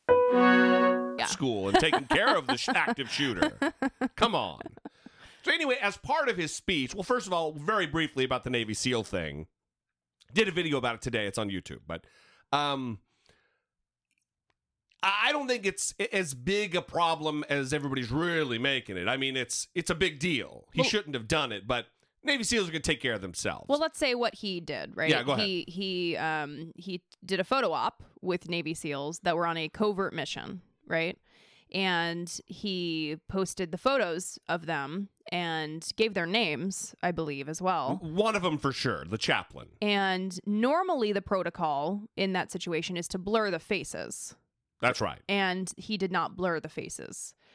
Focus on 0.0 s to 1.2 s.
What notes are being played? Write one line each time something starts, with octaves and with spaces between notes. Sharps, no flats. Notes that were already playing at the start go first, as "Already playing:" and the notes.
B4
F#3 B3 F#4 C#5